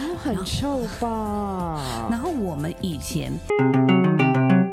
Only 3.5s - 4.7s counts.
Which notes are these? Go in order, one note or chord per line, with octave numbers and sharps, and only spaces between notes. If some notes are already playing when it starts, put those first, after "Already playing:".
Already playing: G#4
C3
C3
F#3
D#3
C3 G4
C3
F#3